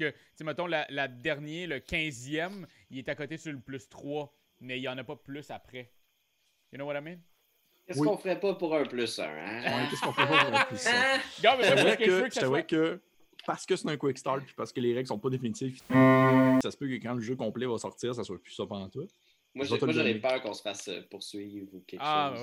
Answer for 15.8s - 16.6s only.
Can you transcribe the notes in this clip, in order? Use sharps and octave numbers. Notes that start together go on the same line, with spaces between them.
C3